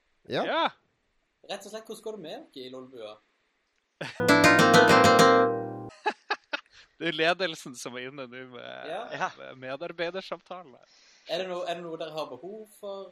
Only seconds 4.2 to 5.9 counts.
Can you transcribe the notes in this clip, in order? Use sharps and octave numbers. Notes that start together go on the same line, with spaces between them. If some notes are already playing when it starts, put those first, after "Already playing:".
Already playing: A2 F3 B3
D4 E4
D#4 F4
A#3 C4
A3 B3
A#2 G3 A#3 C4
A#3 C4
A#3 C4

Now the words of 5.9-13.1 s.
Det er ledelsen som er inne nå med, Ja. Med medarbeidersamtalen. Er det, noe, er det noe dere har behov for?